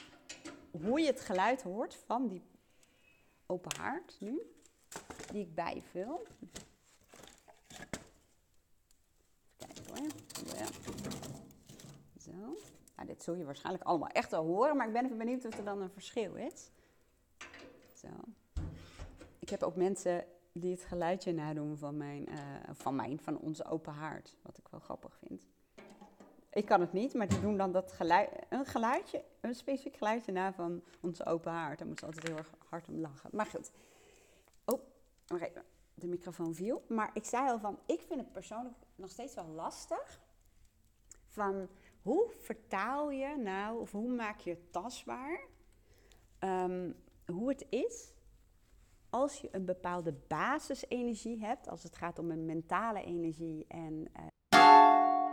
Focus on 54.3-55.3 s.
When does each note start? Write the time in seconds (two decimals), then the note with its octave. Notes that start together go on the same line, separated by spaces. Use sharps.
54.53 D4 F#4 G#4 E5 F5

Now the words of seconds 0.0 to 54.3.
hoe je het geluid hoort van die open haard nu. Die ik bijvul. Zo. Dit zul je waarschijnlijk allemaal echt wel horen, maar ik ben even benieuwd of er dan een verschil is. Zo. Ik heb ook mensen die het geluidje nadoen van mijn, uh, van mijn, van onze open haard, wat ik wel grappig vind. Ik kan het niet, maar die doen dan dat een geluidje, een specifiek geluidje na van onze open haard. Daar moeten ze altijd heel erg hard om lachen. Maar goed. Oh, nog even. De microfoon viel. Maar ik zei al van, ik vind het persoonlijk nog steeds wel lastig. Van hoe vertaal je nou, of hoe maak je tastbaar, um, hoe het is als je een bepaalde basisenergie hebt, als het gaat om een mentale energie en uh,